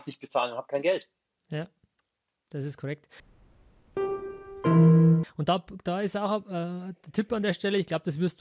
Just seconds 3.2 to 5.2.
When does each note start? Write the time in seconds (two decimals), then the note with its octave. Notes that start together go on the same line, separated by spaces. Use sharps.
3.97 G4
4.64 E3 E4 A#4 C6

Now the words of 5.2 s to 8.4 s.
Und da, da ist auch äh, der Tipp an der Stelle, ich glaube, das wirst